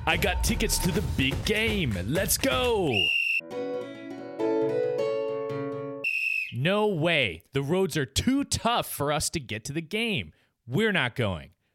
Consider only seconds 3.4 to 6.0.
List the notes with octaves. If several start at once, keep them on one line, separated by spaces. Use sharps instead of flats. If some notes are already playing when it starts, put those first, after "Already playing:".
Already playing: E2
C#4 F#4 B4
C#4
E4
C#4
F#4
E2
C#4 E4 A4
C#3
F#4 B4
C#3
A4 C#5
C#4
C#3
C#3
C#3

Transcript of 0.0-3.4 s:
I got tickets to the big game. Let's go.